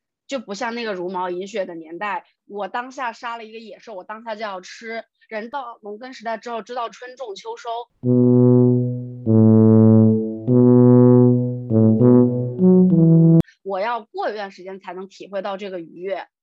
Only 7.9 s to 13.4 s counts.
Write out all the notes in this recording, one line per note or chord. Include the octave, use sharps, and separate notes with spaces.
B2
A2
B2
A2
B2
F#3
E3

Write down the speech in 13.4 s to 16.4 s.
我要过一段时间才能体会到这个愉悦。